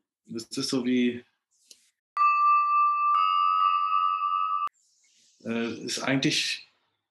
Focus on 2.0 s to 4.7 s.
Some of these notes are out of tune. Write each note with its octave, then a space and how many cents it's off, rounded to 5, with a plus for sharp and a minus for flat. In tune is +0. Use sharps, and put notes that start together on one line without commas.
D6 +5
D#6 +35
D6 -10